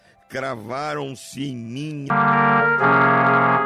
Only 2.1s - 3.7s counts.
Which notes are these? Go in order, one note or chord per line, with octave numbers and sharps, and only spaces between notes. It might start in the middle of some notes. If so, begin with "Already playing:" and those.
Already playing: D3 G3 A#3
A#4
C3 F3 A#3 C#4 G#4
G#4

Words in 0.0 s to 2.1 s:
cravaram-se em mim,